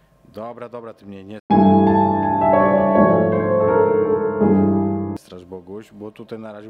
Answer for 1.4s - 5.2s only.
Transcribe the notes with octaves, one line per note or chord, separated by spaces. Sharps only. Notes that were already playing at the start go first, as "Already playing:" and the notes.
G2 E3 A3 G#5
A5
G#5
E5
C#5
D5
D5
G#2 F3 A3 C#5
C5
A4
A#4
A4
G2 E3 G#3 G#4